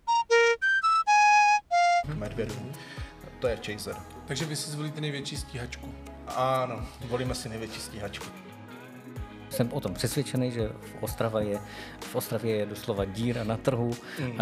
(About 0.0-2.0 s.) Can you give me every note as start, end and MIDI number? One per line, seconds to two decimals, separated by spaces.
0.08 0.21 82
0.30 0.52 70
0.62 0.81 91
0.83 1.01 88
1.07 1.56 80
1.71 1.99 77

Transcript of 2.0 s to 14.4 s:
k mhm. medvědům. To je chaser. Takže vy si zvolíte největší stíhačku. Ano, volíme si největší stíhačku. Jsem o tom přesvědčený, že v, Ostrava je, v Ostravě je doslova díra na trhu mm.